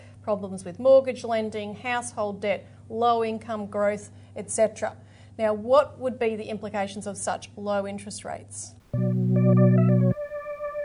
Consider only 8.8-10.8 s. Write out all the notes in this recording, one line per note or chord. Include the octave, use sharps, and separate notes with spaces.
B2 F#3 D5
D5
D5
E5
D5
C#5
D5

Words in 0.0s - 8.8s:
problems with mortgage lending, household debt, low income growth, etc. Now, what would be the implications of such low interest rates?